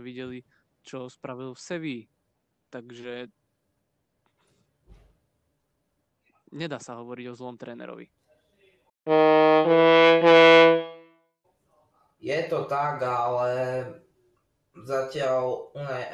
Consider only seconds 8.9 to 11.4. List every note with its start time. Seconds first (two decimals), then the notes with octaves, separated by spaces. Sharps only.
9.08 D#3
9.66 E3
10.23 E3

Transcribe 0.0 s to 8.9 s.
videli, čo spravil v Sevii. Takže nedá sa hovoriť o zlom trénerovi.